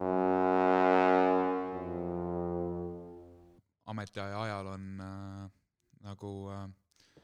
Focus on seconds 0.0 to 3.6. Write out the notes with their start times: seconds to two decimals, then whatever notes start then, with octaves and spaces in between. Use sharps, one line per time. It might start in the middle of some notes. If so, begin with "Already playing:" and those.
Already playing: F#2
1.74 F2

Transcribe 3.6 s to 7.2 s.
ametiaja ajal on äh, nagu äh,